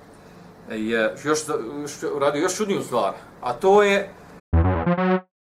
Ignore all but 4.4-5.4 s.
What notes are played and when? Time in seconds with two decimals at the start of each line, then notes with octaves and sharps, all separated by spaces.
4.53 E2
4.64 F#2
4.75 E2
4.86 F3
4.97 F#3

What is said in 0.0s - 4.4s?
E, je još uradio još čudniju stvar a to je